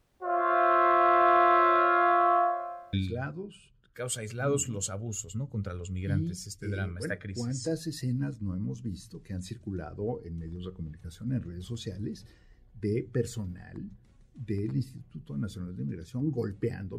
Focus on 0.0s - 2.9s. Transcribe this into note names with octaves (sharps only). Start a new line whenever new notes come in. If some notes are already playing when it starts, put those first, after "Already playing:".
F4 C5 C#5 E5 F5